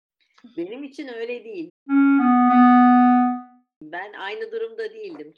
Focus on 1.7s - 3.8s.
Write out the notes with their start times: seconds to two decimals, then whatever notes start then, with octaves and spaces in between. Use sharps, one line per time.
1.88 C#4
2.19 B3
2.50 B3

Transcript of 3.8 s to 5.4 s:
Ben aynı durumda değildim.